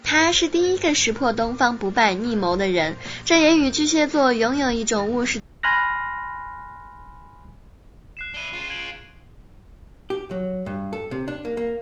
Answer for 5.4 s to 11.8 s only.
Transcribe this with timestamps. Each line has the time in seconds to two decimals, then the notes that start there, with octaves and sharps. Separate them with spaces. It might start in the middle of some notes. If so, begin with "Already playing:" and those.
5.63 G#5 B5 C6 F6 F#6 A#6
8.17 F#6 C7 E7
8.34 D4 E4 D#7 G7
8.53 C#3 F4
8.70 G#6 D7 F#7
10.10 G4
10.31 F#3
10.66 G2
10.93 A4
11.11 C3
11.28 D4
11.45 A#3
11.57 A#3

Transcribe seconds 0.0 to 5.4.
她是第一个识破东方不败逆谋的人，这也与巨蟹座拥有一种物务。